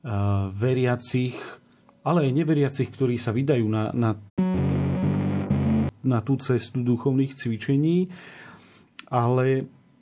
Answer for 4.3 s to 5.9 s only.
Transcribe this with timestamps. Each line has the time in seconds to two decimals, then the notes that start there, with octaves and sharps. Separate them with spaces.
4.38 F#3
4.54 F2 C#3
5.03 G2 D3
5.50 F2 C#3 G#3
5.66 A3